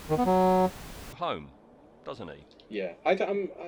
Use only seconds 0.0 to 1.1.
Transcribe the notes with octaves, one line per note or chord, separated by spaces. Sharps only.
D#3
B3
F#3